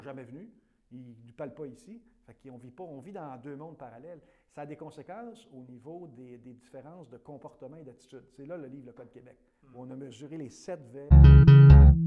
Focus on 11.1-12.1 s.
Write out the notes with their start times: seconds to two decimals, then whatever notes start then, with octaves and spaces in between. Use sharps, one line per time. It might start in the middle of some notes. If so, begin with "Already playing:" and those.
Already playing: C#2 E3
11.24 C#3
11.47 C#3
11.69 C#2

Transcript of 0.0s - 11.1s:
jamais venus. Ils ne parlent pas ici. Fait vit pas, on vit dans deux mondes parallèles. Ça a des conséquences au niveau des, différences de comportement et d'attitude. C'est là le livre Le Code Québec, où on a mesuré les sept